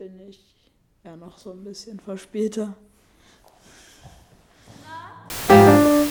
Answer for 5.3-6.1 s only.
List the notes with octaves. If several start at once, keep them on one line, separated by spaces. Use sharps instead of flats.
G#2 F3 B3 G4
D4
D4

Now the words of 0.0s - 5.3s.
bin ich ja noch so ein bisschen verspielter. Na,